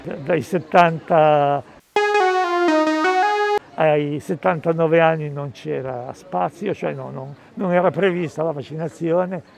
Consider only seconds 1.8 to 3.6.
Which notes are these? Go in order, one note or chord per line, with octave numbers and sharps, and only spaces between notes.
G#4
G#4
F#4
F4
D#4
D#4
F#4
G#4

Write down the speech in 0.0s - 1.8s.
dai 70